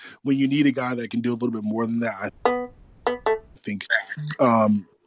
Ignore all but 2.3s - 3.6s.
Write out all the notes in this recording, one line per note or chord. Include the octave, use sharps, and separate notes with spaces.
B3
B3
A3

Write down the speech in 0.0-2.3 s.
when you need a guy that can do a little bit more than that, I